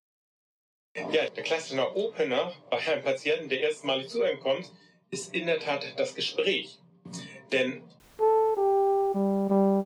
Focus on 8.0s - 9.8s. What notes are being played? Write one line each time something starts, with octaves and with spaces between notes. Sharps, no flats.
A4
G4
G3
G3